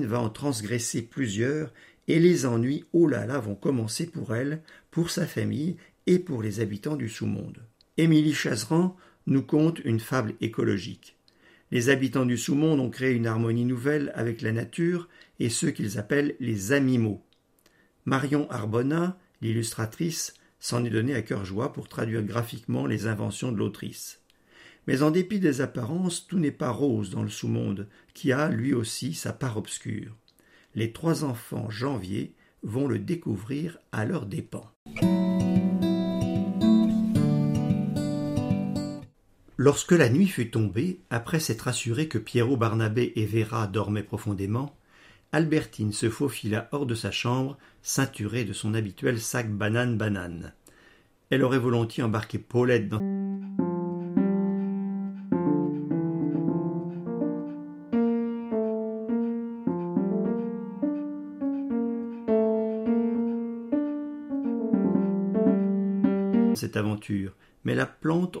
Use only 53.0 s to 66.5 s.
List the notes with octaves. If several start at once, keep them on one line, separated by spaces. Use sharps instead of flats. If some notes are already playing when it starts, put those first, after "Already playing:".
Already playing: G3
F3
G3
F3
D3
E3
D3
E3
F3
A#3
D4
A#3
A3
A#3
F3
G3
A3
A#3
D4
C#4
A#3
A3
A#3
A#3
D4
C#4
A#3
A3
G3
F3
G3
A3
G3
G3
A#3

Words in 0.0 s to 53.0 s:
va en transgresser plusieurs et les ennuis, oh là là, vont commencer pour elle, pour sa famille et pour les habitants du sous-monde. Émilie Chazeran nous conte une fable écologique. Les habitants du sous-monde ont créé une harmonie nouvelle avec la nature et ceux qu'ils appellent les animaux, Marion Arbona, l'illustratrice, s'en est donnée à cœur joie pour traduire graphiquement les inventions de l'autrice. Mais en dépit des apparences, tout n'est pas rose dans le sous-monde, qui a lui aussi sa part obscure. Les trois enfants janvier vont le découvrir à leurs dépens. Lorsque la nuit fut tombée, après s'être assuré que Pierrot Barnabé et Vera dormaient profondément, Albertine se faufila hors de sa chambre, ceinturée de son habituel sac banane-banane. Elle aurait volontiers embarqué Paulette dans